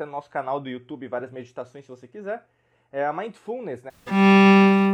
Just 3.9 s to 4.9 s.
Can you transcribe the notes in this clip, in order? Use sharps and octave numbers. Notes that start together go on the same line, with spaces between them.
G3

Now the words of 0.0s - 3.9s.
no nosso canal do YouTube várias meditações se você quiser. É a mindfulness, né?